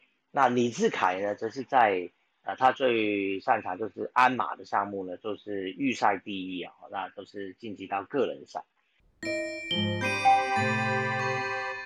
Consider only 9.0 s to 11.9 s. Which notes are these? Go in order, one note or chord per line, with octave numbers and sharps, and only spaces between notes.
E4 D#5 A#6 D7
G#2 F3 G7
C4 D4 G4 C5 B5 G6 C7 D#7
G5
A2 C3 A6
C#6